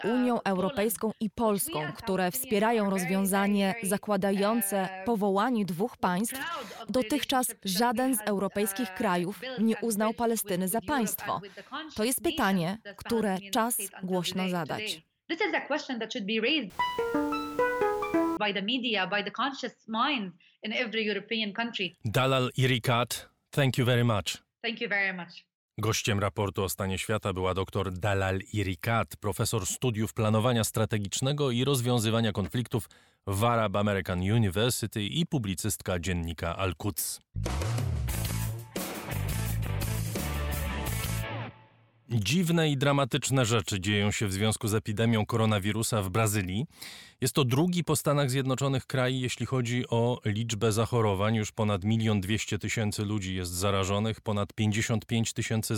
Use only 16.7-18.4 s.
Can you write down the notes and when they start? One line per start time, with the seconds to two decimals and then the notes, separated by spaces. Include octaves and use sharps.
16.79 B5
16.99 A#4
17.14 D4
17.32 E6
17.59 B4
17.81 G#4
18.02 D6
18.14 E4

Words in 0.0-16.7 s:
Unią Europejską i Polską, które wspierają rozwiązanie zakładające powołanie dwóch państw, dotychczas żaden z europejskich krajów nie uznał Palestyny za państwo? To jest pytanie, które czas głośno zadać. This is a question that should be raised